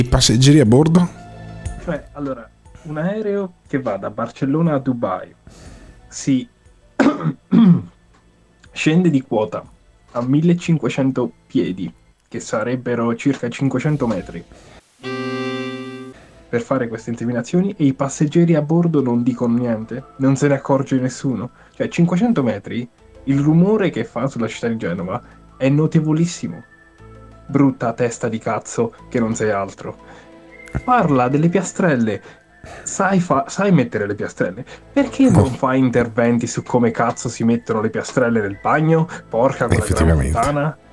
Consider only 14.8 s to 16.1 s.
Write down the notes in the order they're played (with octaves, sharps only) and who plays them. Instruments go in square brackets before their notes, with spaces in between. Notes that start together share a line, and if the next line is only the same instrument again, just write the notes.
[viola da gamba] B2 C4 G4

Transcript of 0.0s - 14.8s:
i passeggeri a bordo? Cioè, allora, un aereo che va da Barcellona a Dubai si scende di quota a 1500 piedi, che sarebbero circa 500 metri,